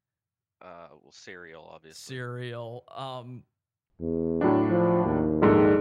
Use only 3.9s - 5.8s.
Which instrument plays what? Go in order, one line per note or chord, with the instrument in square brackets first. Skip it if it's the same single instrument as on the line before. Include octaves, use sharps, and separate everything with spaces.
[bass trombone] E2
[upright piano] A2 F#3 D4
[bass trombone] F3
D#2
[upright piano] A#1 G#2 A4